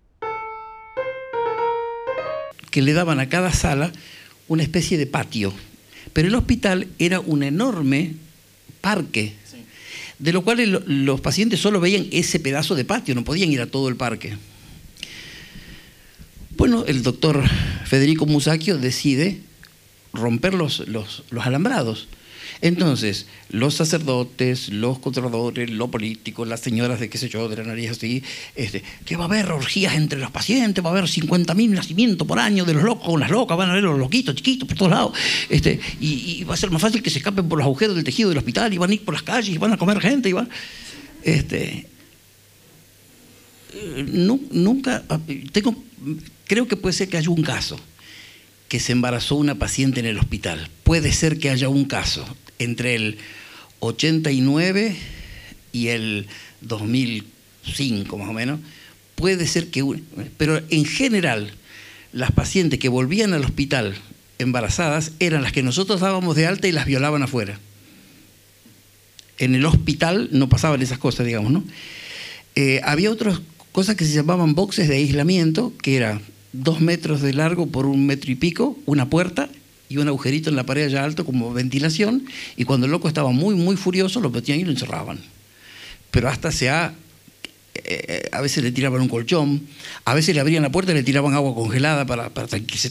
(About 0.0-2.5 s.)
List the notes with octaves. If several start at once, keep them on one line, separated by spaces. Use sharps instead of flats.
A4
C5
A#4
A4
A#4
C5
D#5
C#5